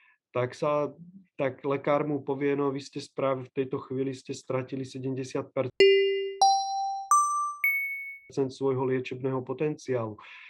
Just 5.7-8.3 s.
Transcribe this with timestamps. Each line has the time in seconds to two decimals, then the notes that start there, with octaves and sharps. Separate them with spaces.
5.80 G4
6.42 G5
7.11 D6
7.64 C#7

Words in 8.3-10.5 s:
svojho liečebného potenciálu.